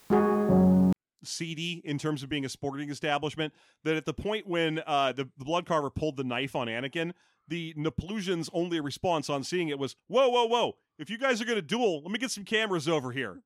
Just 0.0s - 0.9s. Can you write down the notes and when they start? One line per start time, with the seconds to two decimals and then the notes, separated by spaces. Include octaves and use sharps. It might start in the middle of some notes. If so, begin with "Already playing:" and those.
0.10 G#3 F#4 G#4
0.49 F#2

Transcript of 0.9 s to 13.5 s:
seedy in terms of being a sporting establishment that at the point when uh, the, the blood carver pulled the knife on Anakin, the Naplousean's only response on seeing it was, "Whoa, whoa, whoa! If you guys are going to duel, let me get some cameras over here.